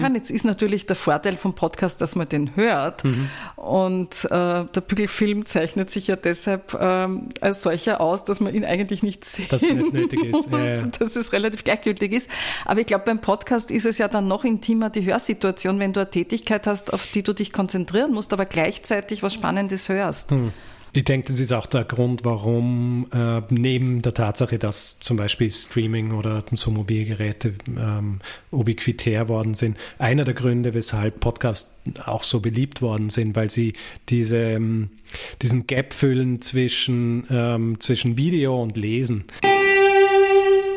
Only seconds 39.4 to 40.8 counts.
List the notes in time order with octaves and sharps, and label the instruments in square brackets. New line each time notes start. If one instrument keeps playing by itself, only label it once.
[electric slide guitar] G4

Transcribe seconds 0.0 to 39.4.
kann. Jetzt ist natürlich der Vorteil vom Podcast, dass man den hört. Mhm. Und äh, der Bügelfilm zeichnet sich ja deshalb ähm, als solcher aus, dass man ihn eigentlich nicht sehen Dass es nicht nötig ist. Muss, ja, ja. Dass es relativ gleichgültig ist. Aber ich glaube, beim Podcast ist es ja dann noch intimer die Hörsituation, wenn du eine Tätigkeit hast, auf die du dich konzentrieren musst, aber gleichzeitig was Spannendes hörst. Mhm. Ich denke, das ist auch der Grund, warum äh, neben der Tatsache, dass zum Beispiel Streaming oder so Mobilgeräte ähm, ubiquitär worden sind, einer der Gründe, weshalb Podcasts auch so beliebt worden sind, weil sie diese ähm, diesen Gap füllen zwischen, ähm, zwischen Video und Lesen.